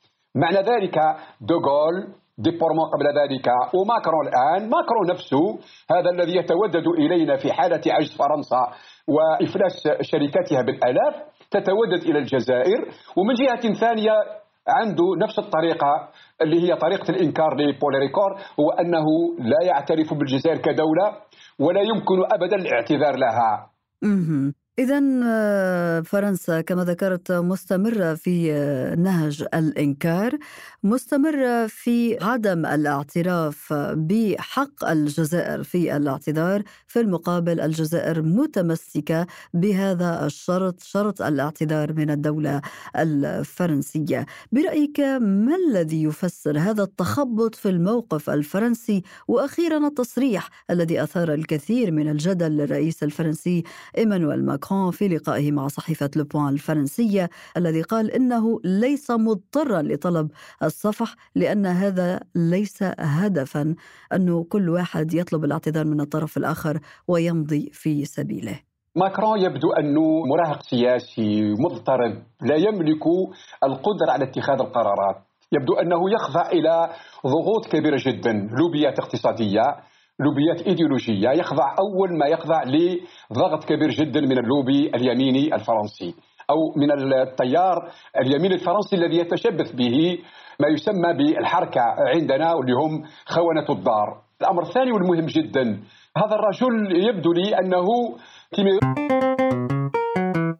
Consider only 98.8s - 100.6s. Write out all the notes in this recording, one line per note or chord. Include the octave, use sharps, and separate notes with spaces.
C3
D4
C4
C4
C4
B2
C#3
A#4
F#3
E3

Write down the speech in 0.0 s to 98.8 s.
معنى ذلك دوغول ديبورمون قبل ذلك. وماكرون الآن ماكرون نفسه. هذا الذي يتودد إلينا في حالة عجز فرنسا وإفلاس شركاتها بالآلاف تتودد إلى الجزائر. ومن جهة ثانية عنده نفس الطريقة اللي هي طريقة الإنكار لبول ريكور هو أنه لا يعترف بالجزائر كدولة ولا يمكن أبدا الاعتذار لها. إذا فرنسا كما ذكرت مستمرة في نهج الإنكار، مستمرة في عدم الاعتراف بحق الجزائر في الاعتذار، في المقابل الجزائر متمسكة بهذا الشرط، شرط الاعتذار من الدولة الفرنسية. برأيك ما الذي يفسر هذا التخبط في الموقف الفرنسي وأخيرا التصريح الذي أثار الكثير من الجدل للرئيس الفرنسي إيمانويل ماكرون ماكرون في لقائه مع صحيفة لوبوان الفرنسية الذي قال إنه ليس مضطرا لطلب الصفح لأن هذا ليس هدفا أنه كل واحد يطلب الاعتذار من الطرف الآخر ويمضي في سبيله. ماكرون يبدو أنه مراهق سياسي مضطرب لا يملك القدرة على اتخاذ القرارات. يبدو أنه يخضع إلى ضغوط كبيرة جدا لوبيات اقتصادية. لوبيات إيديولوجية يخضع أول ما يخضع لضغط كبير جدا من اللوبي اليميني الفرنسي أو من التيار اليمين الفرنسي الذي يتشبث به ما يسمى بالحركة عندنا واللي هم خونة الدار. الأمر الثاني والمهم جدا هذا الرجل يبدو لي أنه كما